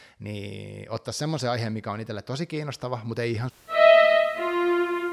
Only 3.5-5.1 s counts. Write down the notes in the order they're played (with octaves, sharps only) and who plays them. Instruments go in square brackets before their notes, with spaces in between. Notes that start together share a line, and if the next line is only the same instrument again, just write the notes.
[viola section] D#5 E5
F4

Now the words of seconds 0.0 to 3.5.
niin ottaa semmoisen aiheen, mikä on itselle tosi kiinnostava, mutta ei ihan